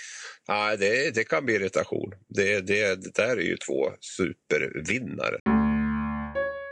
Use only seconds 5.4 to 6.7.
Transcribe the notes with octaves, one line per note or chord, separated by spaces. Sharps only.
D2
C#5